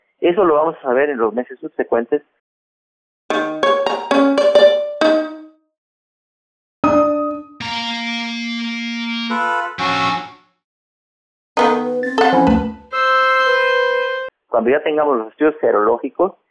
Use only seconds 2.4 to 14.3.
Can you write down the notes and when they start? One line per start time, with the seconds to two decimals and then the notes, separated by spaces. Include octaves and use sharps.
3.30 D#3
3.63 C#5
3.86 A#5
4.11 C#4
4.38 D5
4.55 D5
5.01 D#4
6.84 D4 D#6
7.61 A#3 A#5
9.30 F4 A4 B4
9.79 F3 C#4 D4 F#4 E6
11.57 D#3 B3 D#4 A4
11.84 B4
12.03 C4 A6
12.18 A4 F#5
12.33 F3 C#4 E4
12.47 D2 B4 A5
12.93 C5 E6
13.46 B4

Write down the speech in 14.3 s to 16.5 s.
cuando ya tengamos los estudios serológicos